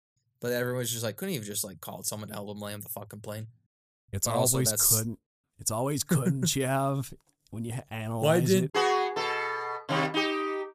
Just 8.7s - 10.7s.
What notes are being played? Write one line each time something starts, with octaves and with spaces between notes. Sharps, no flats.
B3 F#4 G#4
B2 A4
C3 D#3 G3
D#4 G4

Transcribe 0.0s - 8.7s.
But everyone's just like, couldn't he have just like called someone to help him land the fucking plane? It's But always couldn't. It's always couldn't you have when you analyze Why didn't it.